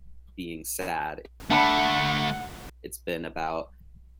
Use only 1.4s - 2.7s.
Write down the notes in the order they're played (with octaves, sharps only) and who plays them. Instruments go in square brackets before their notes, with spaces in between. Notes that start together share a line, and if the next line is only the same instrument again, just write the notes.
[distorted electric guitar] D3 A3 [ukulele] D4 A5 B5 [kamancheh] F#5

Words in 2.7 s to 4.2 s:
It's been about